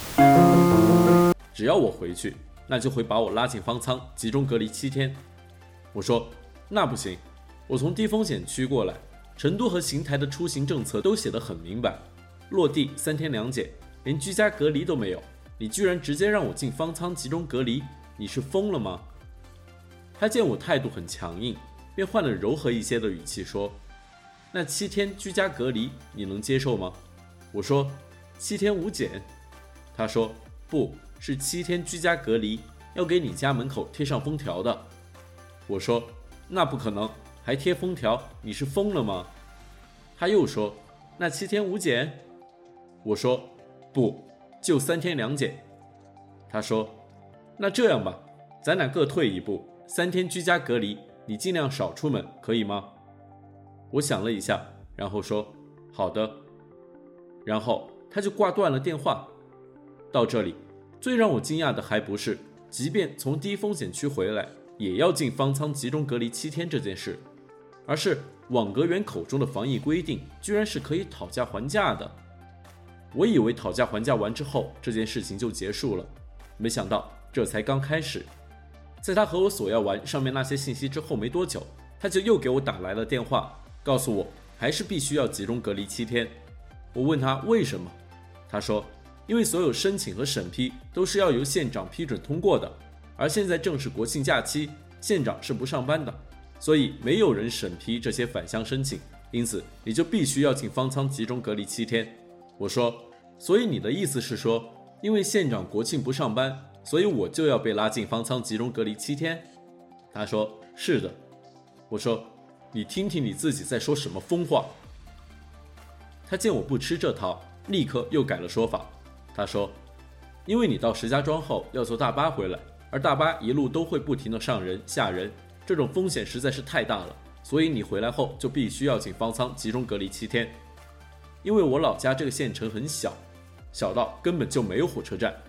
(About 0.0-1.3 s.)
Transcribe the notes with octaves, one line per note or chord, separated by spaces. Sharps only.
C#3 F5
F3
F3
A2
F3
F3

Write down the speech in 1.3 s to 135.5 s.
只要我回去，那就会把我拉进方舱集中隔离七天。”我说：“那不行，我从低风险区过来，成都和邢台的出行政策都写得很明白，落地三天两检，连居家隔离都没有。”你居然直接让我进方舱集中隔离，你是疯了吗？他见我态度很强硬，便换了柔和一些的语气说：“那七天居家隔离你能接受吗？”我说：“七天无检。”他说：“不是七天居家隔离，要给你家门口贴上封条的。”我说：“那不可能，还贴封条，你是疯了吗？”他又说：“那七天无检。”我说：“不。”就三天两检，他说：“那这样吧，咱俩各退一步，三天居家隔离，你尽量少出门，可以吗？”我想了一下，然后说：“好的。”然后他就挂断了电话。到这里，最让我惊讶的还不是，即便从低风险区回来，也要进方舱集中隔离七天这件事，而是网格员口中的防疫规定，居然是可以讨价还价的。我以为讨价还价完之后，这件事情就结束了，没想到这才刚开始。在他和我索要完上面那些信息之后没多久，他就又给我打来了电话，告诉我还是必须要集中隔离七天。我问他为什么，他说因为所有申请和审批都是要由县长批准通过的，而现在正是国庆假期，县长是不上班的，所以没有人审批这些返乡申请，因此你就必须要进方舱集中隔离七天。我说，所以你的意思是说，因为县长国庆不上班，所以我就要被拉进方舱集中隔离七天？他说是的。我说，你听听你自己在说什么疯话。他见我不吃这套，立刻又改了说法。他说，因为你到石家庄后要坐大巴回来，而大巴一路都会不停地上人下人，这种风险实在是太大了，所以你回来后就必须要进方舱集中隔离七天。因为我老家这个县城很小，小到根本就没有火车站，